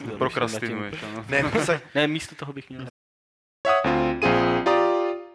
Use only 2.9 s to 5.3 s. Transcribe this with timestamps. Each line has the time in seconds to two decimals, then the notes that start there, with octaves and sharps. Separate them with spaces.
3.65 C#5 E5 F#5 D#6
3.84 D2 C4 F4
4.22 A#1 C4 F4 G#4 D#7
4.66 F4 G4 D5 A#5 D#6